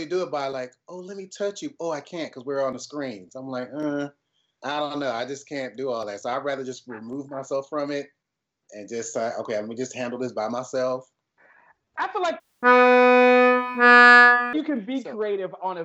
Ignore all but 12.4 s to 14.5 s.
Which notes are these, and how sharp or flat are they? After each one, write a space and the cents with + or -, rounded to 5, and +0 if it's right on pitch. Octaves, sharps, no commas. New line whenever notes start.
B3 +15
B3 -30